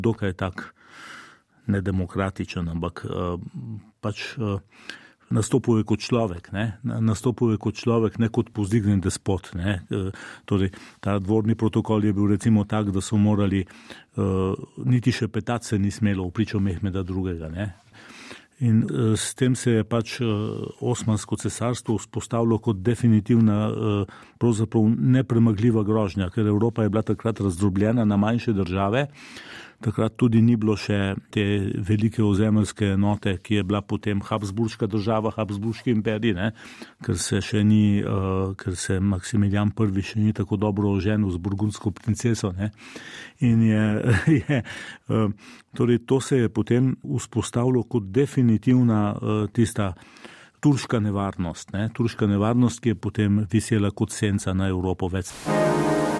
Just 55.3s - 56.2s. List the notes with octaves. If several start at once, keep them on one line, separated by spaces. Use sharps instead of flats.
D#2 D3 F3 G#3 D#4